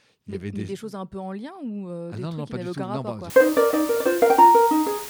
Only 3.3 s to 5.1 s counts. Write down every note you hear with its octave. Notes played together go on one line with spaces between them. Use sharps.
C5
D#4 D5
A#4 D5
D#4 D5
A#4
D5
F4 C5
A#4 F5
G5
F4 A#5
A#4
D#4
G#4